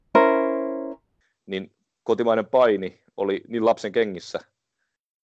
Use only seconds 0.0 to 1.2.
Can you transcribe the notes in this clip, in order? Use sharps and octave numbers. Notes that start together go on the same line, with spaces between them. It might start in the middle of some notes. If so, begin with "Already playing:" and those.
C#4 E4 A#4 C5